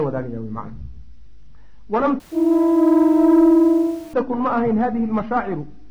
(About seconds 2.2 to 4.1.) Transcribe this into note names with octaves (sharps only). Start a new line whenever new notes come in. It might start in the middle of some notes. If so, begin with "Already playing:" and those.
D#4 E4